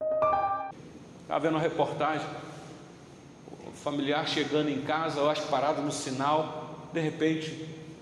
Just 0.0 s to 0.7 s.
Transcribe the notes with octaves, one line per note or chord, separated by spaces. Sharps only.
D#5
D#5
D6
G5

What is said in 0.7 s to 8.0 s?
estava vendo uma reportagem familiar chegando em casa, eu acho parado no sinal, de repente,